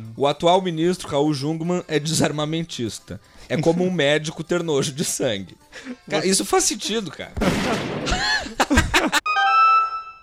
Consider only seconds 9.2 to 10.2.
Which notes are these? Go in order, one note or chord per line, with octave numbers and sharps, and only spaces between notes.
D#6
G5
E6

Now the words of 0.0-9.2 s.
O atual ministro, Raul Jungmann, é desarmamentista. É como um médico ter nojo de sangue. Cara, isso faz sentido, cara.